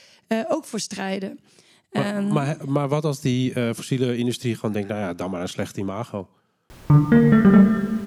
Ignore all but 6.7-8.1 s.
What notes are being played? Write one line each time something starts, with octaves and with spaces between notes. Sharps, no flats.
D3
A#3
A3
G3
A3